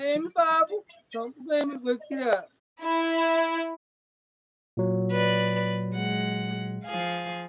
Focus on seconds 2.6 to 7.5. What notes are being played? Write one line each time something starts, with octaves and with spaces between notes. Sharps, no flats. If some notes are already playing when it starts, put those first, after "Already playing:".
E4
A#2 F#3
B4 D5
G#3 F#5
F3 G#4 F5